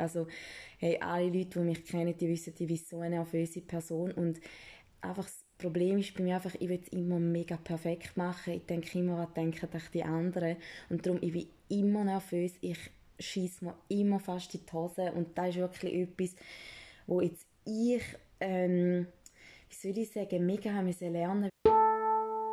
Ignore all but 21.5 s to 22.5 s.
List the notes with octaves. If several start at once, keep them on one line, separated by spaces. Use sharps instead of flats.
A4